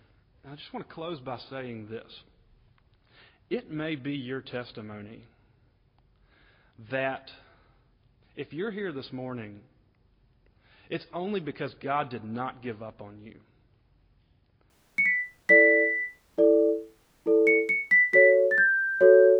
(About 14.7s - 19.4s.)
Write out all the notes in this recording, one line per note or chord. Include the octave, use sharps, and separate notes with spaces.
C#7
B6
E4 A4 D5 B6
E4 A4 D5
E4 A4 D5
C#7
C#7
B6
F#4 A4 C#5 B6
A6
G6
F#4 A4 C#5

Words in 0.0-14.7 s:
I just want to close by saying this. It may be your testimony that if you're here this morning it's only because God did not give up on you.